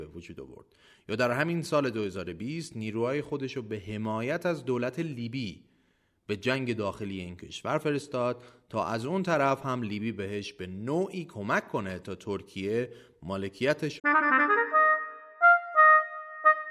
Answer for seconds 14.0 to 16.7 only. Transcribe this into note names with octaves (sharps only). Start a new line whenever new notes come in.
D4
D#4
D4
C4
D4
G#4
A#4
D#5
F5
D#5
D#5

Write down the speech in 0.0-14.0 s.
به وجود آورد. یا در همین سال 2020 نیروهای خودش رو به حمایت از دولت لیبی به جنگ داخلی این کشور فرستاد تا از اون طرف هم لیبی بهش به نوعی کمک کنه تا ترکیه مالکیتش